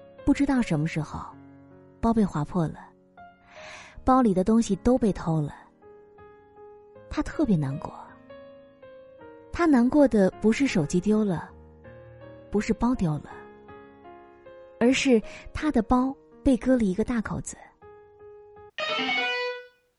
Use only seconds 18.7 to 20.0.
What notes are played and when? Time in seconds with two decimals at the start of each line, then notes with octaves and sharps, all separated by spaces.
18.80 D#5
18.89 A4
18.99 C4
19.08 F#5
19.17 B4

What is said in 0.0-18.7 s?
不知道什么时候，包被划破了，包里的东西都被偷了。他特别难过。他难过的不是手机丢了，不是包丢了，而是他的包被割了一个大口子。